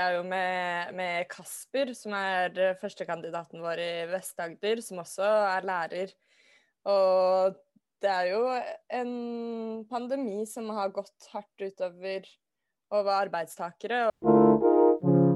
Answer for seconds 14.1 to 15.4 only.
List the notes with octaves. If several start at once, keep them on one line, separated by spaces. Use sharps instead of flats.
D2 D3 A3 E4 F4 A#4
D#4 F4 G#4 A#4
C#3 F3